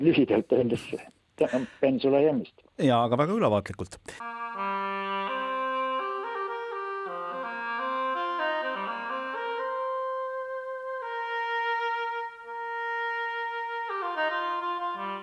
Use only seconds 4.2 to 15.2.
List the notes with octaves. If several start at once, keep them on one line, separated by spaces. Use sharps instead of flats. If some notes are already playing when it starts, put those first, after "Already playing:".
Already playing: A#3
G3
C4
G4
A#4
G4
A#4
G4
F3
C4
A#3
C4
F4
D#4
C4
G3
A#3
C4
A#4
C5
A#4
A#4
G4
F4
D#4
F4
F4
F4
G3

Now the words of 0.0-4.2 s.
lühidalt öeldes Ben Sulayemist. jaa, aga väga ülevaatlikult.